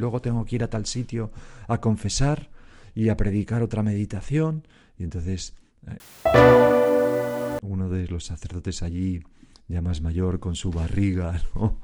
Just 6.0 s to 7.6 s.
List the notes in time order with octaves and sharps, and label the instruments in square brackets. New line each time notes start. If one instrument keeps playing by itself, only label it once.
[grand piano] E5
[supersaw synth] B2 B3 D4 [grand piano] B4 D5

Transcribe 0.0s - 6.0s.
luego tengo que ir a tal sitio a confesar y a predicar otra meditación. Y entonces eh,